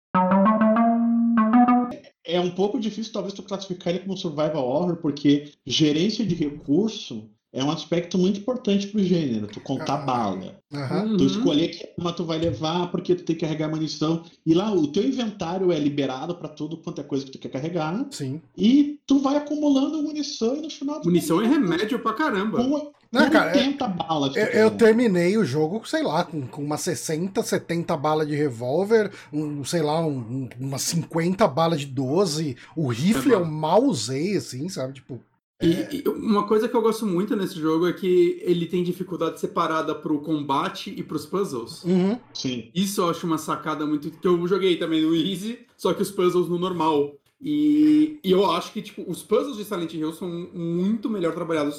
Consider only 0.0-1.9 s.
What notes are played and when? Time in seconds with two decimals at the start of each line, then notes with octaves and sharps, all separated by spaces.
0.15 F#3
0.31 G3
0.45 A3
0.61 A3
0.76 A#3
1.37 A3
1.53 B3
1.68 B3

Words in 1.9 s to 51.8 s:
é, é um pouco difícil, talvez, tu classificar ele como survival horror, porque gerência de recurso é um aspecto muito importante pro gênero. Tu contar Ah. bala. Aham. Tu Uhum. escolher que arma tu vai levar, porque tu tem que carregar munição. E lá o teu inventário é liberado pra tudo quanto é coisa que tu quer carregar. Sim. E tu vai acumulando munição e no final tu Munição é remédio pra caramba. com, Não, cara, é- 80 balas. que Eu, eu terminei o jogo, sei lá, com, com umas 60, 70 balas de revólver, um, sei lá, um, um- umas 50 balas de 12. O rifle É eu mal usei, assim, sabe? Tipo, E, e uma coisa que eu gosto muito nesse jogo é que ele tem dificuldade separada pro combate e pros puzzles. uhum, Sim. Isso eu acho uma sacada muito. que eu joguei também no Easy, só que os puzzles no normal. E, e eu acho que, tipo, os puzzles de Silent Hill são muito melhor trabalhados